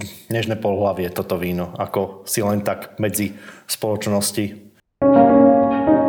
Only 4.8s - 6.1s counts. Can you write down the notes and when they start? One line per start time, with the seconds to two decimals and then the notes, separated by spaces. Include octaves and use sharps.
5.02 C#4
5.16 A#3
5.29 C#4
5.87 D#4